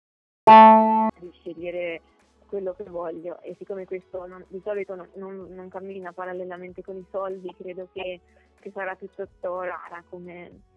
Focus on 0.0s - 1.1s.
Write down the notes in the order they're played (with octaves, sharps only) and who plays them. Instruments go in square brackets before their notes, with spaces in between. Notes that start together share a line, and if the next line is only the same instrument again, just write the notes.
[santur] A3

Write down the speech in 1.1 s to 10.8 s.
di scegliere quello che voglio e siccome questo non, di solito non, non, non, cammina parallelamente con i soldi, credo che, che sarà piuttosto rara come